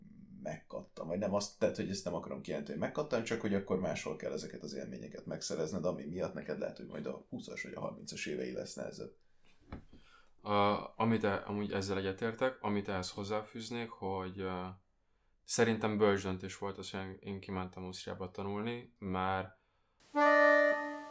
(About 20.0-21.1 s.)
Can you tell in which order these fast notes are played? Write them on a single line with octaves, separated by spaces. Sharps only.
D4 D5 D#5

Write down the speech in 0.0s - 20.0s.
megkattam. Vagy nem azt, tehát, hogy ezt nem akarom kijelenteni, hogy megkattam, csak hogy akkor máshol kell ezeket az élményeket megszerezned, ami miatt neked lehet, hogy majd a 20-as vagy a 30-as évei lesz nehezebb. Uh, amit e, amúgy ezzel egyetértek, amit ehhez hozzáfűznék, hogy uh, szerintem bölcs döntés volt az, hogy én kimentem Ausztriába tanulni, mert